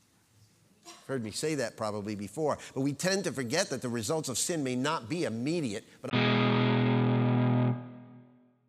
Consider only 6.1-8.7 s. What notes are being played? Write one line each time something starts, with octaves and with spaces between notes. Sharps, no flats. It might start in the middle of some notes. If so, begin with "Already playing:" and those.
B2 G#3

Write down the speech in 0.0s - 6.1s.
Heard me say that probably before. But we tend to forget that the results of sin may not be immediate, but